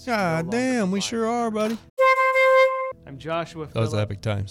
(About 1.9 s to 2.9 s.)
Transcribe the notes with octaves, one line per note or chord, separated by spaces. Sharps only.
C5
C5
C5